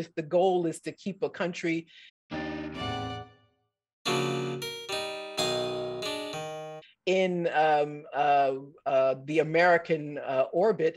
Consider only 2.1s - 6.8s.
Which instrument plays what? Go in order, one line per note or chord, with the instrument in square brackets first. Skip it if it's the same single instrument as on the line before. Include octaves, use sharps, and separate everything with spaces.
[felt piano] D#2 A6 [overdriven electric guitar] D4 D#4
[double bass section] G#1 E2 A2 [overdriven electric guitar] C3 [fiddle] D5 F#5
[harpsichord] C#3 F3 F#3 A#3 D4
A#4
G3 D#4
B1 D#3 D#4 F5 G#5 D#6
G#3 D4
D#3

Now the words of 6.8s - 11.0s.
in um, uh, uh, the American uh, orbit,